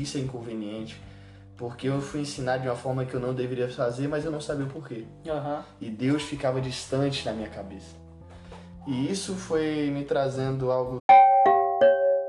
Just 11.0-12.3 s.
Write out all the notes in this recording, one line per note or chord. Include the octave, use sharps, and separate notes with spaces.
C#5 G5
G4 F5
C#5